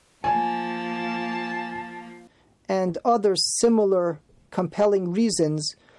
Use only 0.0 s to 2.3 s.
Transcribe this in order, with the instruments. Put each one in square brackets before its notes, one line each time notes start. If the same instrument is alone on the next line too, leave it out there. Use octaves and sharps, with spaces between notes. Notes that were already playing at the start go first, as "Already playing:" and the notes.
[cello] F3 A#3 [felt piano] G#5 [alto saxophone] A5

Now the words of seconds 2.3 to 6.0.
and other similar compelling reasons